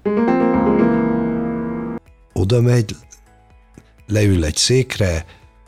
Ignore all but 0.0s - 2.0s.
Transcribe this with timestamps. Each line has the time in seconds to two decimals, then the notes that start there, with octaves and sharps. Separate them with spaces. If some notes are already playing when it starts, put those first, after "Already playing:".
0.05 G#3
0.17 A#3
0.27 F3 C4
0.40 A#3
0.53 C#2 A#3
0.66 G#3
0.79 E3 A#3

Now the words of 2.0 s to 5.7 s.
oda megy, leül egy székre,